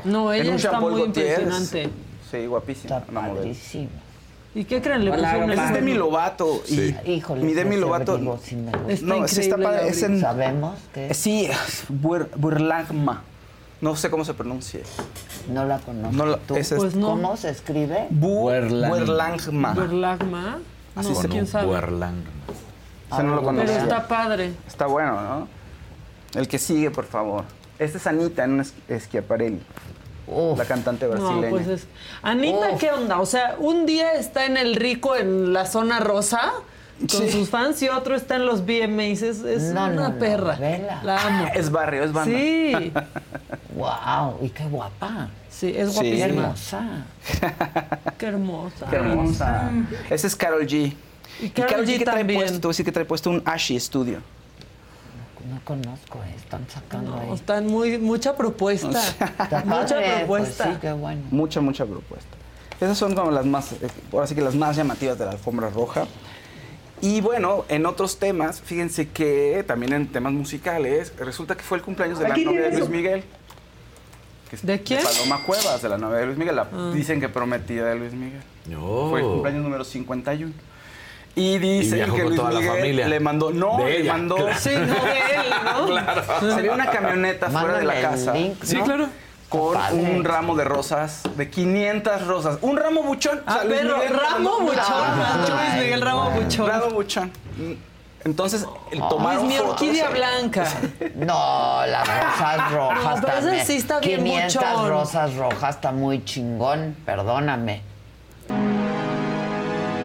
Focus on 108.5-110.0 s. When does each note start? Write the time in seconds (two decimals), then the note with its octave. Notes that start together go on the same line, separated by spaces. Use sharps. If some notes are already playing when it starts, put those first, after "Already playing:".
Already playing: C3 D#3 G#3 B3
108.62 G5
109.01 G#5
109.42 G#2 E3 G#3 B3 A5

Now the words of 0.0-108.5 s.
No, En ella un está muy Gaultier. impresionante. Sí, guapísima. Está una modelo. padrísimo. ¿Y qué creen? Le Hola, pusieron es Demi Lovato. Sí. Y Híjole. mi Demi ese Lovato. No, sí está padre. Es en, ¿Sabemos que Sí, Bur- Burlangma. No sé cómo se pronuncia. no la conozco? No la- es- Pues no. ¿Cómo se escribe? Bu- Burlang- Burlangma. Berlagma. Así No, se- quién sabe. Buerlang. Ese no lo Ah, conozco. Pero está padre. Está bueno, ¿no? El que sigue, por favor. Esta es Anita en un es- La cantante brasileña. No, pues es. Anita. ¿qué onda? O sea, un día está en el rico en la zona rosa con Sí. sus fans y otro está en los VMAs. Es, es No, una no, perra. vela. La amo. Es barrio, es banda. Sí, wow, y qué guapa. sí, es Sí. Qué guapísima. hermosa. Qué hermosa. Qué hermosa. Esa es Carol G. Y Karol G ¿qué trae también. puesto? A decir que trae puesto un Ashi Studio. No conozco, eh, están sacando ahí. No, están muy, mucha propuesta. Mucha padre, propuesta. Pues sí, qué bueno. Mucha, mucha propuesta. Esas son como las más, eh, ahora sí que las más llamativas de la alfombra roja. Y bueno, en otros temas, fíjense que también en temas musicales, resulta que fue el cumpleaños de la novia de Luis Miguel. Que ¿De quién? Paloma Cuevas, de la novia de Luis Miguel, la dicen que prometida de Luis Miguel. No. Fue el cumpleaños número 51. Y dicen viajó que Luis toda la Miguel familia. le mandó, no, De le ella, mandó, claro. Sí, no de él, ¿no? se vio una camioneta fuera de la casa. link, Sí, ¿no? claro. Con Padre. un ramo de rosas, de 500 rosas. Un ramo buchón. Ah, Luis pero Miguel Ramo Buchón, ramo mandó buchón. Luis Miguel Ramo Buchón. Ramo buchón. Entonces, el tomaron Luis, mi fotos. orquídea blanca. No, las rosas rojas No, pero ese también. sí está bien 500 buchón. rosas rojas está muy chingón, perdóname.